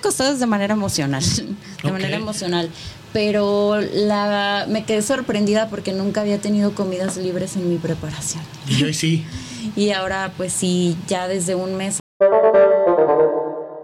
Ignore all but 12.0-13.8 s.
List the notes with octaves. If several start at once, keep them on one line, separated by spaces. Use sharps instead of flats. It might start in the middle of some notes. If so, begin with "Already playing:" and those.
G3
A3
A3
G3
F3
D#3
D3
D#3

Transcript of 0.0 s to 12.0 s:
ha costado es de manera emocional. De manera emocional. Pero la, me quedé sorprendida porque nunca había tenido comidas libres en mi preparación. Y hoy sí. Y ahora, pues sí, ya desde un mes